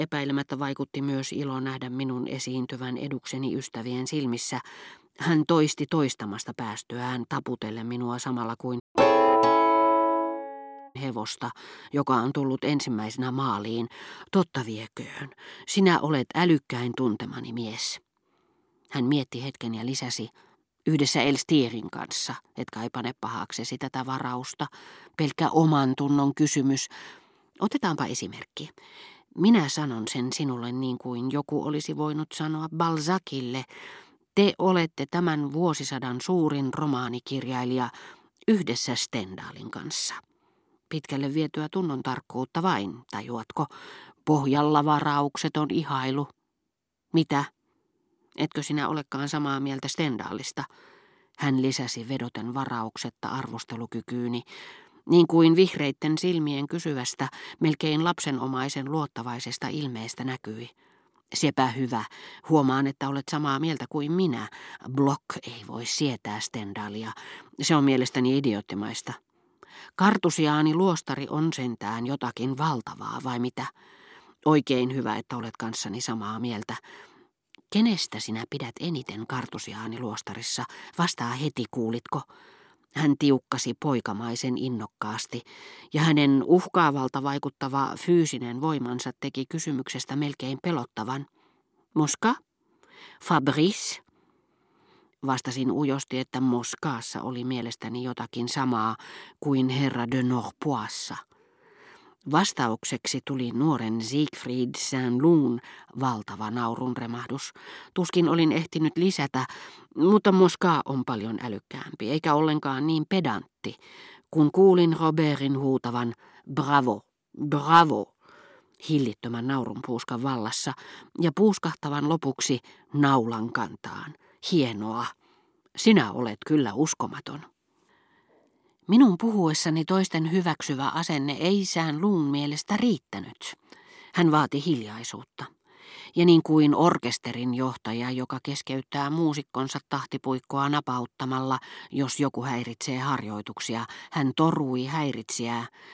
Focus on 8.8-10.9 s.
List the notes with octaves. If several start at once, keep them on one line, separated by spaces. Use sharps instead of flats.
C4 E4 G#4 A4 C#5
C#4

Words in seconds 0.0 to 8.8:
epäilemättä vaikutti myös ilo nähdä minun esiintyvän edukseni ystävien silmissä, hän toisti toistamasta päästyään taputelle minua samalla kuin